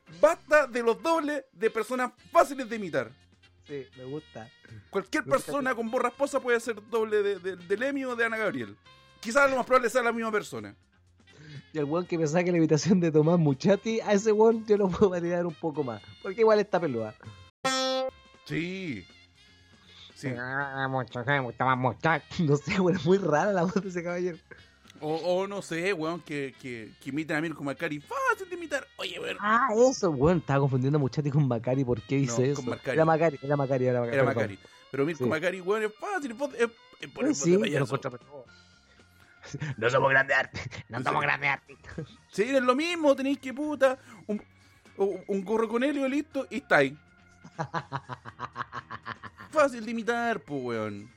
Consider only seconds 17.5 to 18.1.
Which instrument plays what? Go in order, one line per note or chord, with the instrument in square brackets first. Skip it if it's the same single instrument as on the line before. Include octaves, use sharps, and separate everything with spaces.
[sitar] C4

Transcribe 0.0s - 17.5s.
basta de los dobles de personas fáciles de imitar. Sí, me gusta. Cualquier Me gusta. persona con voz rasposa puede ser doble de, de, de Lemmy o de Ana Gabriel. Quizás lo más probable sea la misma persona. Y el weón que me saque la invitación de Tomás Muchati, a ese weón yo lo puedo validar un poco más. Porque igual está peluda.